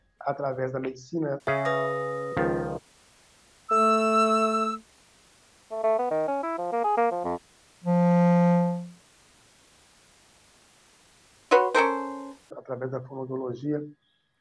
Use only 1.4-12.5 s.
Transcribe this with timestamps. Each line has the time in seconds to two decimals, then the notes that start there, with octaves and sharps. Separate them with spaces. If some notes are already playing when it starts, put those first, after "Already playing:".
1.47 C#3 C#4 G#4 E5
1.65 B4 D#6 A#6
2.37 C#2 D#3 F3
3.71 A3 E6
5.71 A3
5.84 A3
5.99 B3
6.11 D#3
6.28 C#4
6.43 E4
6.58 F3
6.73 A#3
6.84 G#4
6.98 A#3
7.11 F3
7.25 F2
7.84 F3
11.51 F#4 B4 C#5 C6
11.75 C#4 A4 A#4 C5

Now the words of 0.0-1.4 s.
através da medicina,